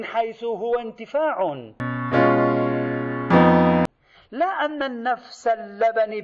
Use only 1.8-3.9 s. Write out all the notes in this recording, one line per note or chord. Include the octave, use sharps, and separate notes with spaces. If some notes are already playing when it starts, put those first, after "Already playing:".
Already playing: B2 C#4
B2 G#3 C#4 F4
F2 F3 B3 D#4